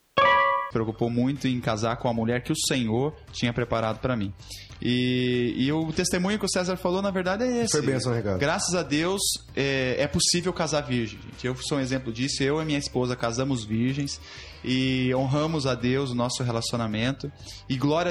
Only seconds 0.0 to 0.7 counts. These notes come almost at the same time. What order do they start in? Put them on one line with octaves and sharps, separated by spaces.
C#5 D6 B5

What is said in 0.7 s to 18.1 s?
preocupou muito em casar com a mulher que o Senhor tinha preparado pra mim. E, e o testemunho que o César falou, na verdade, é esse. Foi bênção, Ricardo. Graças a Deus é, é possível casar virgem, gente. Eu sou um exemplo disso. Eu e minha esposa casamos virgens e honramos a Deus o nosso relacionamento. E glória